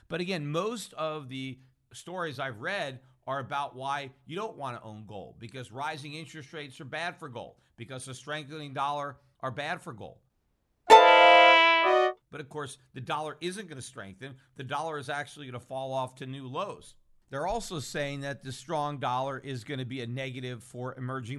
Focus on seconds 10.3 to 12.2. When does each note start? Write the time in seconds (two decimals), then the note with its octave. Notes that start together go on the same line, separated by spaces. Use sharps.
10.90 E4 A4 B4 C5 D#5 F5 A5
11.83 F#4 D5 D#5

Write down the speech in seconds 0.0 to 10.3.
But again, most of the stories I've read are about why you don't want to own gold because rising interest rates are bad for gold, because a strengthening dollar are bad for gold.